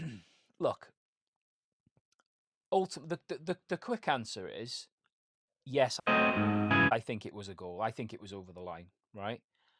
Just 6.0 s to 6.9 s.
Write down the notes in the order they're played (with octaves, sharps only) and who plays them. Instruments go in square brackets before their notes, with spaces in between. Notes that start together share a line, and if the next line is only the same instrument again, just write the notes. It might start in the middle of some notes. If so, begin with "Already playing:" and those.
[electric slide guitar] F#3 A3 C4 C5 D#5
G#2
F#2 C#3 E3 E4 G#4 G#5